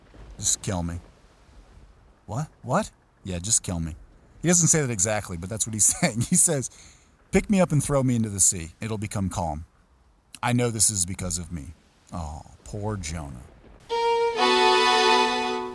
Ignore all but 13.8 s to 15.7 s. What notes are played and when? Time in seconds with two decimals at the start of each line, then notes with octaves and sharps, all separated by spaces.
13.94 A#4
14.36 B3 F#4 A4 A5 B5 D#6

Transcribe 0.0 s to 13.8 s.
just kill me. What? What? Yeah, just kill me. He doesn't say that exactly, but that's what he's saying. He says, Pick me up and throw me into the sea. It'll become calm. I know this is because of me. Oh, poor Jonah.